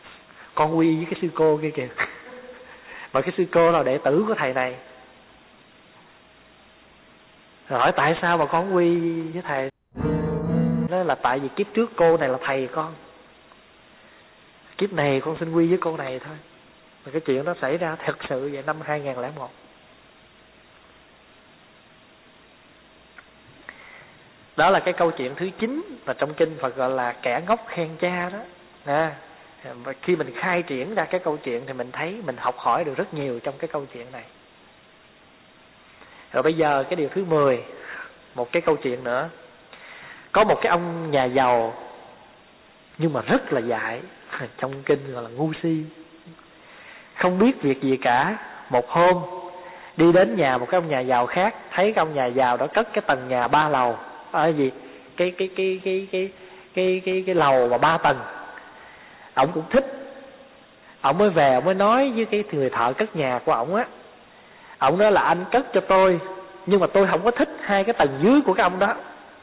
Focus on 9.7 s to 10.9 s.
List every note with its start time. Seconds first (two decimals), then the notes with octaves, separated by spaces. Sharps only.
9.94 A1 E2 D3 D#3
10.44 F#2 D#3 E3 A#3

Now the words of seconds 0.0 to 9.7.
con quy y với cái sư cô kia kìa. Mà cái sư cô là đệ tử của thầy này. Rồi hỏi tại sao mà con quy với thầy?